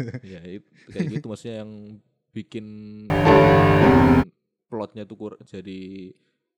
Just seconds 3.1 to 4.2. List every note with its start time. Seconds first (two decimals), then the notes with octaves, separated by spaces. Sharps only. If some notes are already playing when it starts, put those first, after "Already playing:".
Already playing: A1 G2 D3 G4
3.25 A1 G2 D3 A4
3.81 E1 E2 C3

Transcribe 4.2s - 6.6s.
plotnya tuh kur- jadi